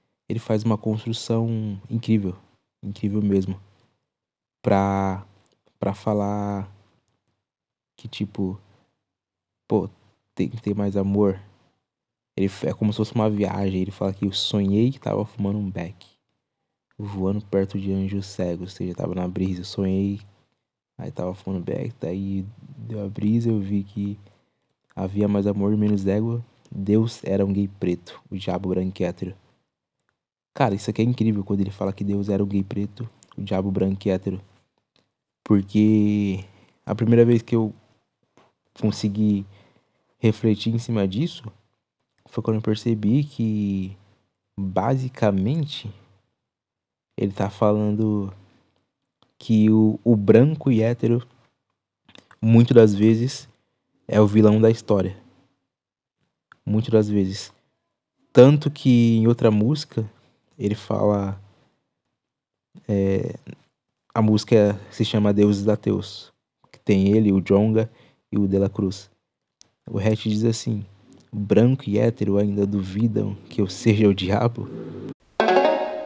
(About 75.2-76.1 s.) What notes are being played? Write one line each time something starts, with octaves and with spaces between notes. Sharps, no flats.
A3
F#3
C#4
D#4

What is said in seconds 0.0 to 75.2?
ele faz uma construção incrível, incrível mesmo, pra, pra falar que tipo, pô, tem que ter mais amor. Ele é como se fosse uma viagem. Ele fala que eu sonhei que tava fumando um beck, voando perto de anjos cegos, ou seja, tava na brisa. Eu sonhei, aí tava fumando beck, daí deu a brisa, eu vi que havia mais amor e menos égua. Deus era um gay preto, o diabo branco. Cara, isso aqui é incrível quando ele fala que Deus era o gay preto, o diabo branco. Porque a primeira vez que eu consegui refletir em cima disso foi quando eu percebi que basicamente ele tá falando que o, o branco e hétero muitas das vezes é o vilão da história. Muitas das vezes. Tanto que em outra música ele fala. É, a música se chama Deuses Ateus, que tem ele, o Jonga e o De La Cruz. O Hatch diz assim: branco e hétero ainda duvidam que eu seja o diabo?